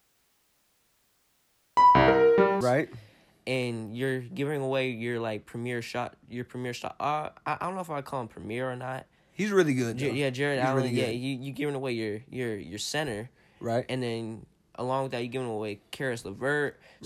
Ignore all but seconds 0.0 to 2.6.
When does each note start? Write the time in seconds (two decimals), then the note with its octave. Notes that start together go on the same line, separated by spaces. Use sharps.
1.77 B5
1.95 C2
2.08 A#4
2.38 G3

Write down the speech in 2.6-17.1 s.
right. And you're giving away your like premier shot your premier shot uh I, I don't know if I call him premier or not. He's really good. J- yeah, Jarrett He's Allen, really yeah, you you giving away your your your center Right. and then along with that, you're giving away Caris LeVert, Right.